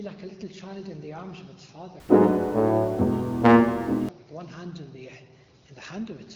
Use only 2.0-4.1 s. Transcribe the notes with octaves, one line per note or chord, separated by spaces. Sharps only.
G#2 F#3 A3 D4 F#4 B4
A2
E2 B2 G#3
A#2
B2 G#3 C4 D#4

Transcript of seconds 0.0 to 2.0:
like a little child in the arms of its father,